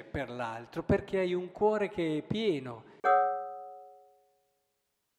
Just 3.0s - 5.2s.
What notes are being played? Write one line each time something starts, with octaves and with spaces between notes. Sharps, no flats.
G#4 C#5 F#5 D#6 E6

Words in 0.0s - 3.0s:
per l'altro, perché hai un cuore che è pieno,